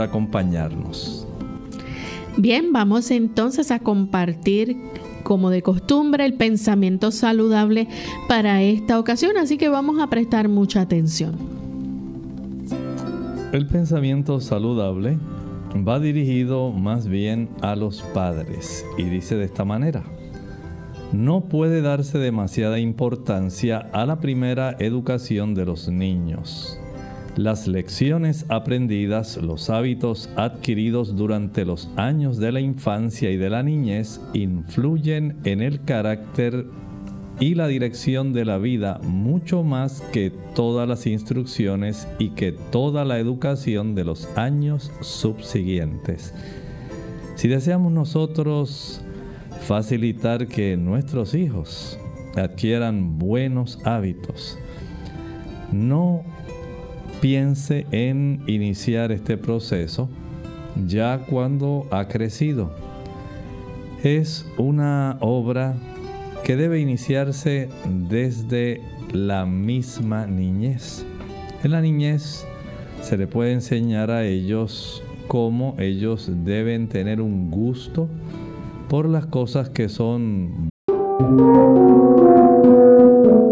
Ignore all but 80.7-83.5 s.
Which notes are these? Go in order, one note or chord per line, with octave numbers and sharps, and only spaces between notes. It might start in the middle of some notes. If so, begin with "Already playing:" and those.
G4
C3
A#4
C4
F#4
B3
F4
B3
B3
B3
A3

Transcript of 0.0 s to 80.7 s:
acompañarnos. Bien, vamos entonces a compartir como de costumbre el pensamiento saludable para esta ocasión, así que vamos a prestar mucha atención. El pensamiento saludable va dirigido más bien a los padres y dice de esta manera, no puede darse demasiada importancia a la primera educación de los niños. Las lecciones aprendidas, los hábitos adquiridos durante los años de la infancia y de la niñez influyen en el carácter y la dirección de la vida mucho más que todas las instrucciones y que toda la educación de los años subsiguientes. Si deseamos nosotros facilitar que nuestros hijos adquieran buenos hábitos, no piense en iniciar este proceso ya cuando ha crecido. Es una obra que debe iniciarse desde la misma niñez. En la niñez se le puede enseñar a ellos cómo ellos deben tener un gusto por las cosas que son